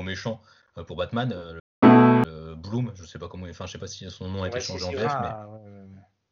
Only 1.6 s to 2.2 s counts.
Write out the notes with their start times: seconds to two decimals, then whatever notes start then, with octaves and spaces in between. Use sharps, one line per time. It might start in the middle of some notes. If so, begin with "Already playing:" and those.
1.82 B2 A3 E4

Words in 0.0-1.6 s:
méchant pour Batman,